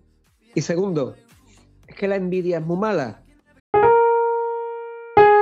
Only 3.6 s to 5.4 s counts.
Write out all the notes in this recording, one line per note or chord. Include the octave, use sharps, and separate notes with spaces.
G#4
A#4
G#4